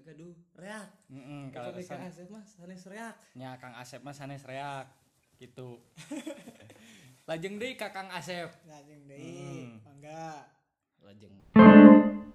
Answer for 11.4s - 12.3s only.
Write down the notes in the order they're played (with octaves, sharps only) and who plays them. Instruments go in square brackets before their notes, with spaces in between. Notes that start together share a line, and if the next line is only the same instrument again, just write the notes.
[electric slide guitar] A3
C5
G#3
D4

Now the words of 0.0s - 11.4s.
gaduh reak. Mm kalau di Kang Asep mah sanes reak. Nya Kang Asep mah sanes reak gitu. Lajeng deui ka Kang Asep. Lajeng deui mangga lajeng